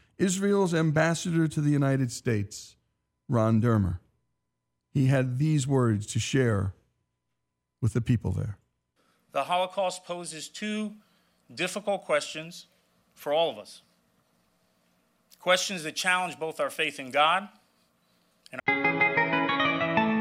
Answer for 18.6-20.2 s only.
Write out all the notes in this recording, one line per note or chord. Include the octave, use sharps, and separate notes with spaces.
C#4 G#4
E3 G#4
C#4 G#4
E3 A#4
C#4 B4
C#4 C#5
D#5
E3 D5
E3 E5
A3 A5